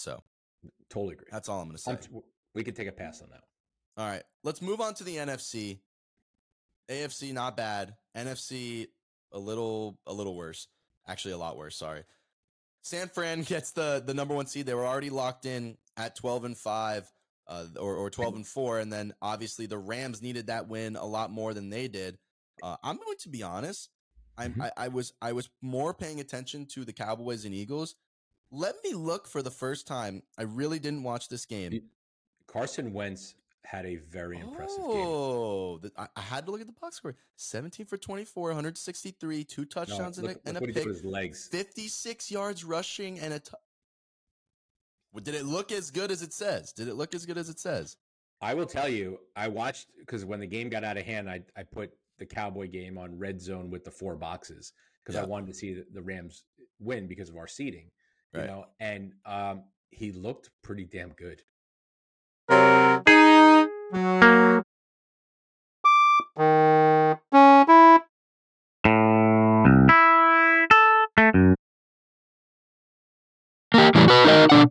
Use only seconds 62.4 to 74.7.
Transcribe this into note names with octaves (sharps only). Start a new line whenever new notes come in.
C3 F#3 A#4
D#4 G#4
F#3
A#3
D6
D#3
C#4
E4
A2
C2
E4
A4
A3
F#2
A#3 G4
A2 E3 G3
F#4 B4
D#4 F#4 A#4 D#5
B2 D4 F#5